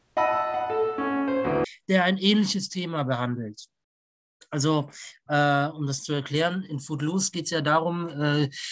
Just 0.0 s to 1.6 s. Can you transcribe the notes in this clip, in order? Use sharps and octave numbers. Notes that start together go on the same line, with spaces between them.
D#5 F#5 A5 B5 E6
F#5
A4
C#4
C5
D2 E3